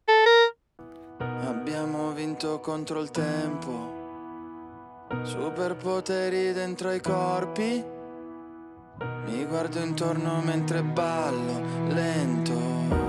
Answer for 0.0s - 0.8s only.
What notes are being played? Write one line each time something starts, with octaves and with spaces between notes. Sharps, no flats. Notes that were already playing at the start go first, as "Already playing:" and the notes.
A4
A#4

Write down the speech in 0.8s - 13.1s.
abbiamo vinto contro il tempo, superpoteri dentro i corpi, mi guardo intorno mentre ballo lento,